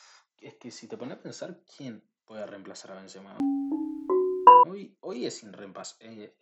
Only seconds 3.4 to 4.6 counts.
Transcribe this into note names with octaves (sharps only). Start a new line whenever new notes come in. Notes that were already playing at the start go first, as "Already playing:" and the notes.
Already playing: C#4
D#4
F#4
B4 B5